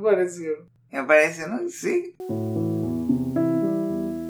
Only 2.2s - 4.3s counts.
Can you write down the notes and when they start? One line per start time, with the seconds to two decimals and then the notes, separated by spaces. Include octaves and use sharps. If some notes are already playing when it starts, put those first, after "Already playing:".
Already playing: F#4
2.29 A2
2.56 E3
2.83 E2
3.09 C3
3.36 E3 E4
3.62 G3
3.89 E2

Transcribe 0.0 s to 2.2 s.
pareció? Me pareció, ¿no? Sí,